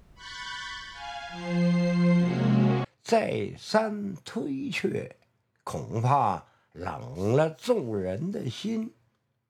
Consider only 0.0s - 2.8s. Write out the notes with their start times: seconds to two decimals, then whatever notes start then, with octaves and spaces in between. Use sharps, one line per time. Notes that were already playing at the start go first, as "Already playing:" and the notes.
0.15 B5 C#6 F#6 G6 A6
0.92 F5 G#5
1.27 F3 C5 C7
2.17 C3 G#3 A#3 C#4 F#4